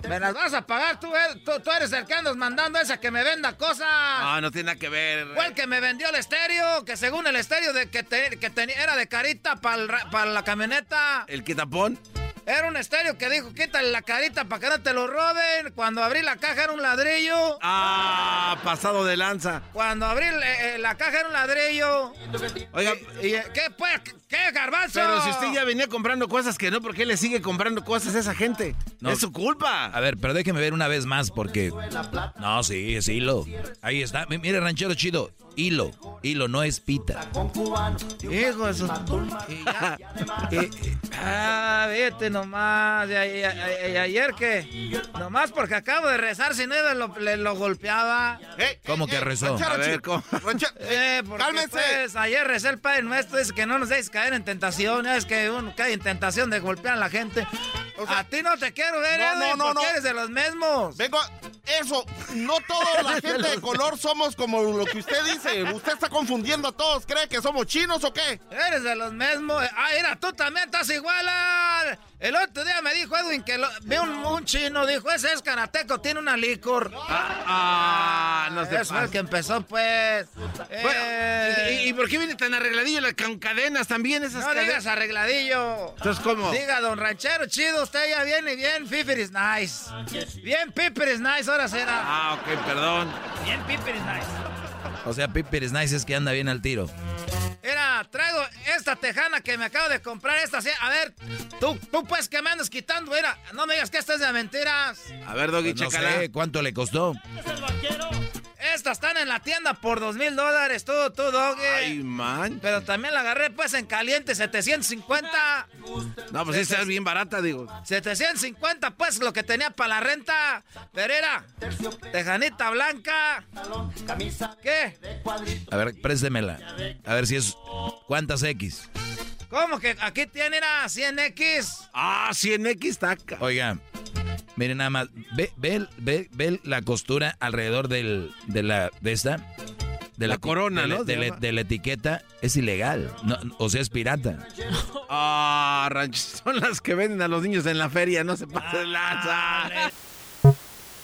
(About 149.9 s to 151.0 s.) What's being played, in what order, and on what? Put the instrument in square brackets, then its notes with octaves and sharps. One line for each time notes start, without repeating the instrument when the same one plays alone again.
[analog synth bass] C#3